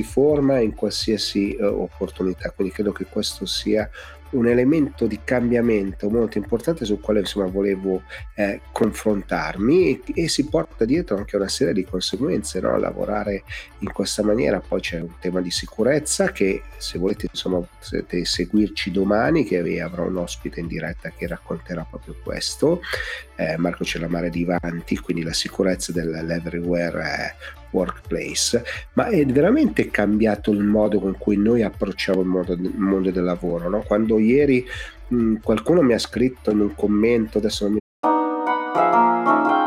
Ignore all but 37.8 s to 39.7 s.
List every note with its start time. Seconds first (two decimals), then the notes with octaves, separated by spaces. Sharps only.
38.03 B3 D4 D#4
38.47 F#5 B5
38.75 F3 G#4 E5 F5
38.93 A#3 A#4
39.26 C#4 D#4 E5 A5
39.45 F4 G#4 G5